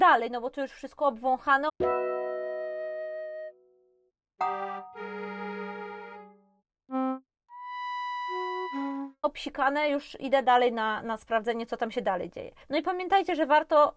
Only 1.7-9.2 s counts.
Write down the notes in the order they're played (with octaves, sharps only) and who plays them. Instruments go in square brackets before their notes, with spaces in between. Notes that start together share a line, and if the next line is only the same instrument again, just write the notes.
[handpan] F#4 B4 E5 [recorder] D#5
[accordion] G3 G4 [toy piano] F#5 A#5 D#6
[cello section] G3 G#4 [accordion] A#4
[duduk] C4
[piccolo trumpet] B5
[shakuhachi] F#4
C#4